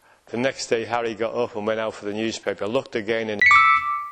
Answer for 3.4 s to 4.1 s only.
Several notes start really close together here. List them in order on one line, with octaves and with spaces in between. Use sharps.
B6 C#7 D6 E6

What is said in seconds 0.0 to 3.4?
The next day, Harry got up and went out for the newspaper, looked again, and